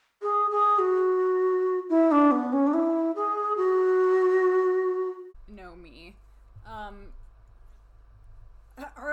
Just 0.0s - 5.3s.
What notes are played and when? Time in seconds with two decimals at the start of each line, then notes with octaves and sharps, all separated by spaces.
0.22 G#4
0.51 G#4
0.79 F#4
1.90 E4
2.11 D4
2.31 B3
2.53 C#4
2.67 D4
2.74 E4
3.16 G#4
3.57 F#4